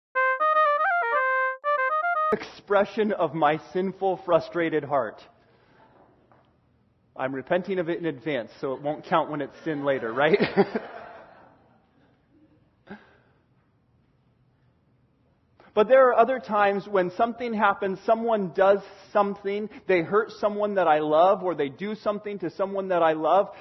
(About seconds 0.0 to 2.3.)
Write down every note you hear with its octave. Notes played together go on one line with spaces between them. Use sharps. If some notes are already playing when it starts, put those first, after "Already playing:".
C5
D#5
D#5
D5
D#5
G5
F5
A#4
D5
C5
D5
C5
D#5
F5
D#5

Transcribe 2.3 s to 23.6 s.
expression of my sinful, frustrated heart. I'm repenting of it in advance, so it won't count when it's sin later, right? But there are other times when something happens, someone does something, they hurt someone that I love, or they do something to someone that I love,